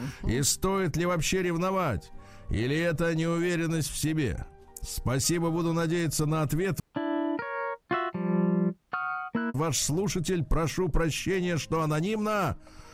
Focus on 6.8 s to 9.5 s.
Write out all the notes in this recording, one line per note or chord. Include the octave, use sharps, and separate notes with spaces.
D4 E4
A#4 C#5
F4 F#4 E5
F3 G3
F#5 C#6 D#6 F6
A#3 E4 F#6